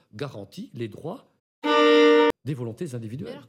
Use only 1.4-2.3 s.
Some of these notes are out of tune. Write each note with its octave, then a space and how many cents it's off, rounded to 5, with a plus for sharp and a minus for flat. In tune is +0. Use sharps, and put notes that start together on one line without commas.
D4 +15 A#4 +0